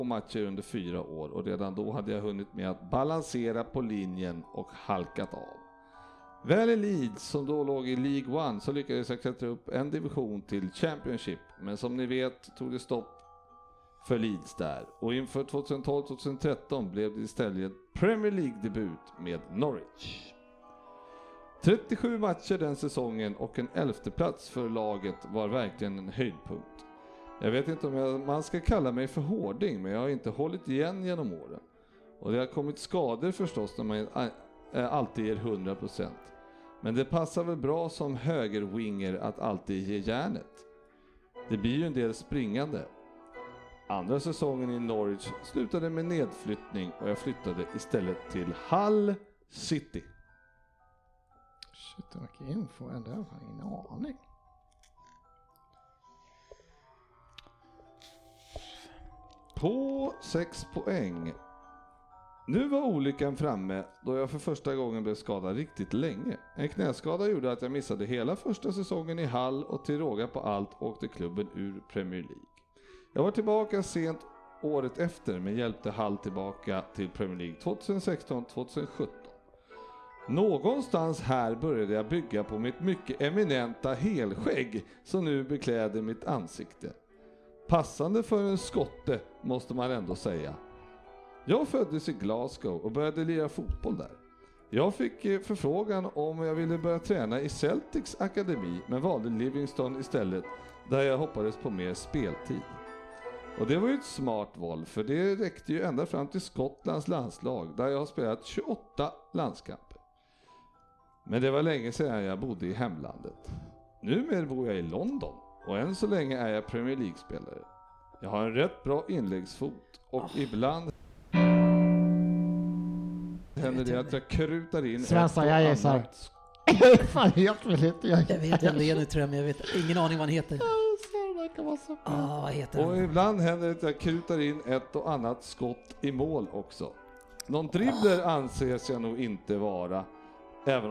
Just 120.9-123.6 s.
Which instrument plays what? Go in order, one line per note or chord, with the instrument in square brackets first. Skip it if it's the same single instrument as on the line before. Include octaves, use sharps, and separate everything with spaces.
[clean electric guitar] F3 F#3 D4 B4 C5 D5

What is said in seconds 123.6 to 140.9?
händer det att jag krutar in Svensson, ett och jag gissar. annat Fan, helt villigt. Jag, Jag vet vem det är nu tror jag, men jag vet ingen aning vad han heter. Ah, vad heter Och han? ibland händer det att jag kutar in ett och annat skott i mål också. Någon dribbler anses jag nog inte vara, även